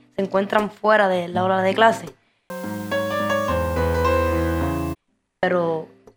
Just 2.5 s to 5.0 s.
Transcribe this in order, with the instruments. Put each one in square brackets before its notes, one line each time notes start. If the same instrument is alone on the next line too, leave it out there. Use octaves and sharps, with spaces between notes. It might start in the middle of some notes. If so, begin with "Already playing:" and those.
Already playing: [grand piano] F#3 C5
G#2
G#2 C#5
D5
G#2
C#5
E2 C5
E2 B4
B4
E3 C5
E3
C#3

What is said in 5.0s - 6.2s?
pero